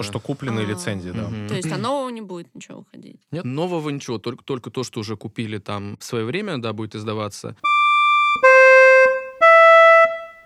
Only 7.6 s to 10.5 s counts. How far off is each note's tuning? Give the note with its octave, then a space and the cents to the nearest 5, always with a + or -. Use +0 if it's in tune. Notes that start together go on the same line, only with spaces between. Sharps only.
D6 +5
C5 +0
E5 +5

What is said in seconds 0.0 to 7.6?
То, что купленные А. лицензии, да. То есть, а нового не будет ничего выходить. Нет. Нового ничего, только, только то, что уже купили там в свое время, да, будет издаваться.